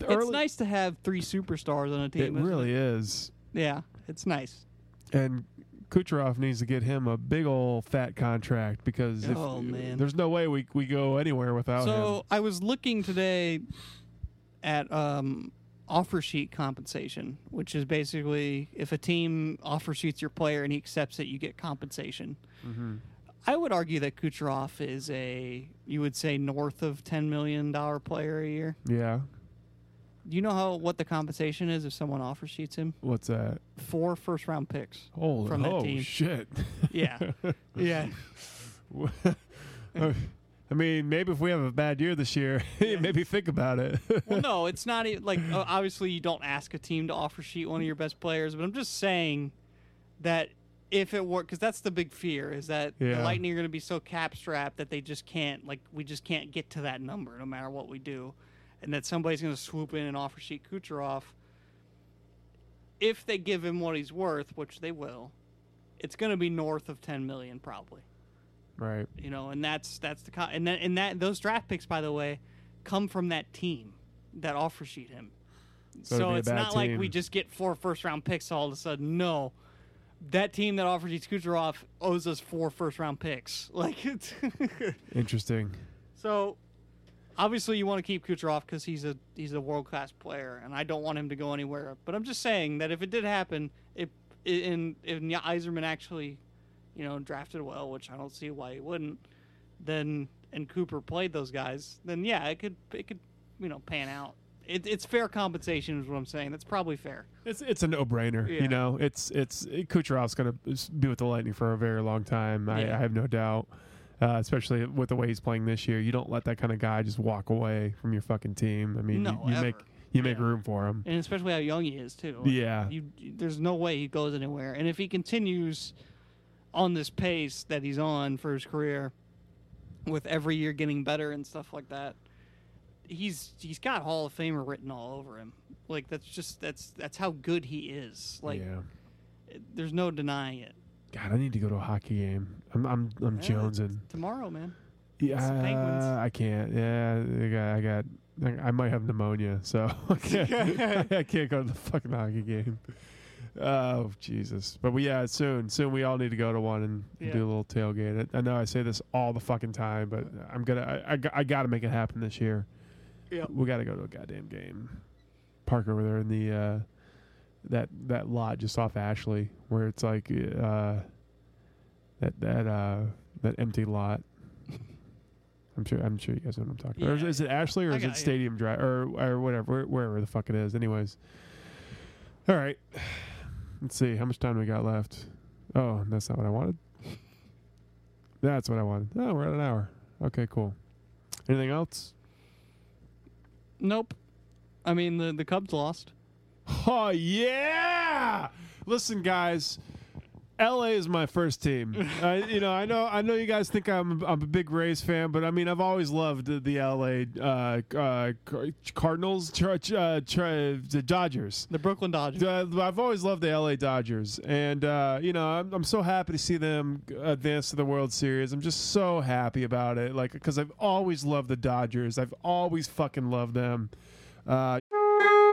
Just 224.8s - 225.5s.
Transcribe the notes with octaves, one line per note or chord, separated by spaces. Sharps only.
G#4
G#4